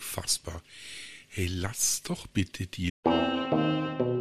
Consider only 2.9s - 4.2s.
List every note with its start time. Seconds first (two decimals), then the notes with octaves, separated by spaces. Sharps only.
3.06 E2 E3 C4
3.52 D#2 D#3 C4
4.00 B2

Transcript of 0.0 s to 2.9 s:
fassbar hey, lass doch bitte die